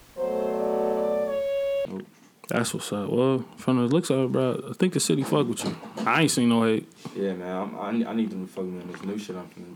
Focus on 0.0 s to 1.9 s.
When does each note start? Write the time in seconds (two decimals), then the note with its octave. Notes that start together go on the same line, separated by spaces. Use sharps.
0.17 B2 F#3 A3 C5
0.54 D5
0.91 D5
1.28 C#5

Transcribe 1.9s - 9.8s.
Nope. That's what's up. Well, from the looks of it, bro, I think the city fuck with you. I ain't seen no hate. Yeah, man. I'm, I, need- I need them to fuck me on this new shit I'm finna